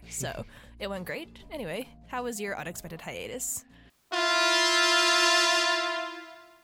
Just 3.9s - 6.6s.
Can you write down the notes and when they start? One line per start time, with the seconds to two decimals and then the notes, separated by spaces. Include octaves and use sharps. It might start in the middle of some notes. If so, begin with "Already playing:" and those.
4.12 E4 F4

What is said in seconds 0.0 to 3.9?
So, it went great. Anyway, how was your unexpected hiatus?